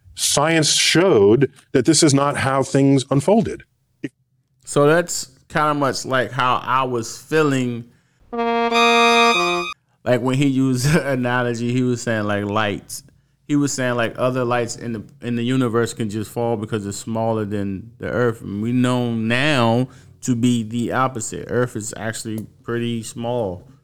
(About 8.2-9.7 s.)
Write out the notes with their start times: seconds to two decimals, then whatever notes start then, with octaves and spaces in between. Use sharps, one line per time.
8.33 A#3
8.71 A#3 D6 D#6
9.34 F3